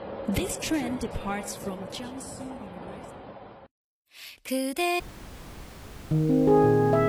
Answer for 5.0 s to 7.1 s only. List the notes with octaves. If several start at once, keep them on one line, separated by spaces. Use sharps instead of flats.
D#3
C4
G#4
A#2
E5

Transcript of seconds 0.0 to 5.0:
This train departs from Jiangsu